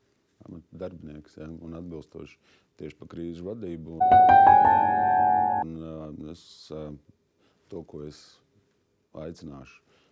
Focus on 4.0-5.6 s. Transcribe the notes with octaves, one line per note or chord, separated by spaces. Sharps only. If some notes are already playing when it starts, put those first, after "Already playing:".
Already playing: F#5
F#5
G5
G#5
A5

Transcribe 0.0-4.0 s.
darbinieks ja, un atbilstoši tieši par krīžu vadību.